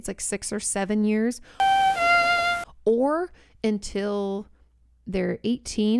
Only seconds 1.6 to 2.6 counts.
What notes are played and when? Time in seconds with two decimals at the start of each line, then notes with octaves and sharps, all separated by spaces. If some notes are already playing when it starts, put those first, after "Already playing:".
Already playing: G5
1.98 F5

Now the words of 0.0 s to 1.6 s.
it's like six or seven years,